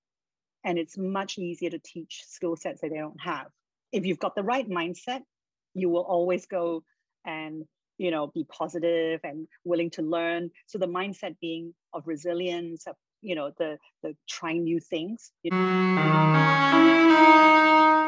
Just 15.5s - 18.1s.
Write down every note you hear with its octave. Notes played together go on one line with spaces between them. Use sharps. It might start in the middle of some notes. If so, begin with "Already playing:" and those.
Already playing: F#3
D#3
C#4
E4
D#4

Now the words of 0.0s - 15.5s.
and it's much easier to teach skill sets that they don't have. If you've got the right mindset you will always go and you know be positive and willing to learn. So the mindset being of resilience of you know the the trying new things you